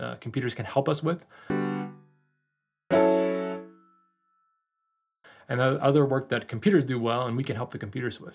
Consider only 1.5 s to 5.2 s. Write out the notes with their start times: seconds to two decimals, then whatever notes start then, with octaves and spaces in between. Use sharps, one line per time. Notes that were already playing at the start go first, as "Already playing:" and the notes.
Already playing: D3 G3 B3 F#4
2.91 F#3 C#4 E4 A4